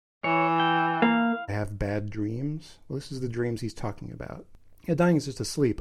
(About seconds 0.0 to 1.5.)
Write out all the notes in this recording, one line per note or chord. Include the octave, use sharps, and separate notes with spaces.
E3 C#5
G5
A#3 F5